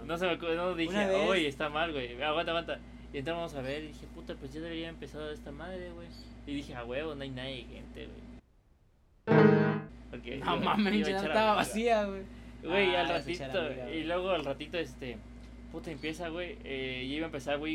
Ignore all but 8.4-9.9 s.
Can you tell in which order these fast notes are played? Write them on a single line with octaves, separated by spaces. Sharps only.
A3 D#3 A2 G#3